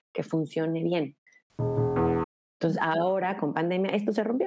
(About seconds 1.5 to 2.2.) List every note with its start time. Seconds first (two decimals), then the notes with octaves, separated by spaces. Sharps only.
1.59 E1
1.77 E1
1.96 E2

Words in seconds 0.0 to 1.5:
que funcione bien.